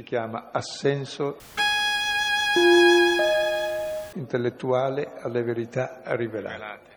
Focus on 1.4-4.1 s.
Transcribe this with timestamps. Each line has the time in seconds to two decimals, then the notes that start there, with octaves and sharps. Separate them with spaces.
1.58 G#5
2.56 F4
3.19 D#5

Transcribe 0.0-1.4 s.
chiama, assenso